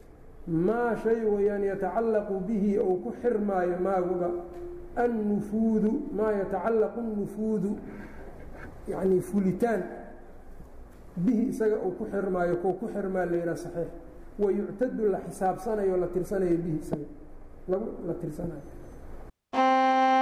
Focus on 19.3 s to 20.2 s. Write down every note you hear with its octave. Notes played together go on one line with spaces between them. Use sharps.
C4